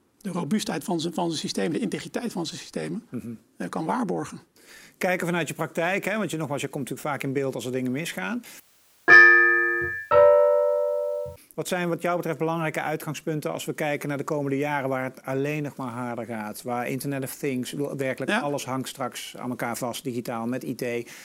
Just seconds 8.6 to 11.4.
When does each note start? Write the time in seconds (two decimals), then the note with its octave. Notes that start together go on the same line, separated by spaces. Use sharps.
9.08 F4 A#4 D#6 G#6 A6 D7
10.11 B4 D5 A#5 E6